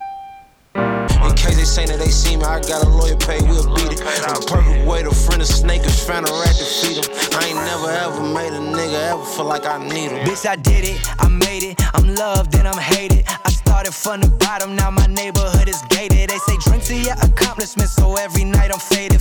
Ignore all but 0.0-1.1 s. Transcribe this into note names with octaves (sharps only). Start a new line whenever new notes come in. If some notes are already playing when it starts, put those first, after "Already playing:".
Already playing: G5
C2 A#2 G3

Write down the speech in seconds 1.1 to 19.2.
In case they say that they see me, I got a lawyer paid, we'll beat it. The perfect way to friend a snake is find a rat to feed him. I ain't never ever made a nigga ever feel like I need him. Bitch, I did it, I made it. I'm loved and I'm hated. I started from the bottom, now my neighborhood is gated. They say drink to your accomplishments, so every night